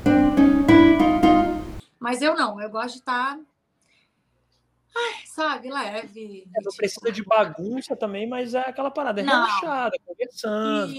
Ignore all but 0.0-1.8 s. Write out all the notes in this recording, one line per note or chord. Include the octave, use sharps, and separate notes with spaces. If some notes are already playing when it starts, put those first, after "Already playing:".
C4 D4
C#4 D#4
D4 E4
D#4 F4
D#4 F4